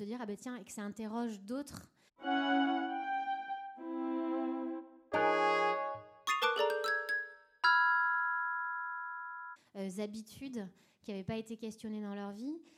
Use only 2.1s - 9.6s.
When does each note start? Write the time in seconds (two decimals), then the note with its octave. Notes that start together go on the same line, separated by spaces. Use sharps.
2.22 C#4 E4 F#5
2.92 G5
3.80 C4 E4
5.14 F3 D#4 G#4 A#4 C#5 D#5 G#5 F#6
6.27 C#6 D#6 A6 C7 D#7 F7
6.42 A#4 B4 A5 D6 F#6 D7
6.56 G#4 A4 D5 A#5
6.70 G6
6.84 E6 G6 G#6
7.09 G#6
7.64 B5 E6 F6 G#6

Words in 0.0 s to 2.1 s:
dire, ah ben tiens, et que ça interroge d'autres